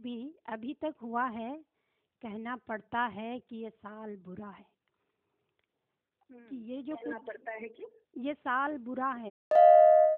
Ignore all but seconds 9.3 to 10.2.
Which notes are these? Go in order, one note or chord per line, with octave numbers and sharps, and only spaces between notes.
D#5 F5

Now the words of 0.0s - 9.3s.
भी अभी तक हुआ है कहना पड़ता है कि ये साल बुरा है। कि ये जो कहना कुछ पड़ता है कि ये साल बुरा है